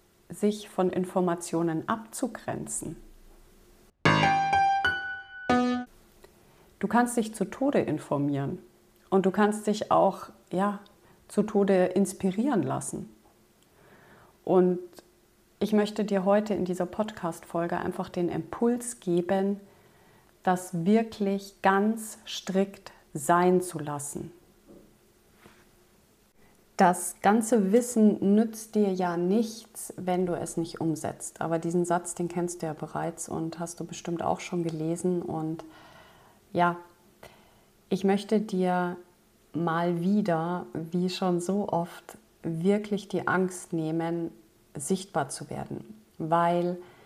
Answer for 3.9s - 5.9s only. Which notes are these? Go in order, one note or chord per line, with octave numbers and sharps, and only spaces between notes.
G#1
G5
G5
F#6
B3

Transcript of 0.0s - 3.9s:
sich von Informationen abzugrenzen.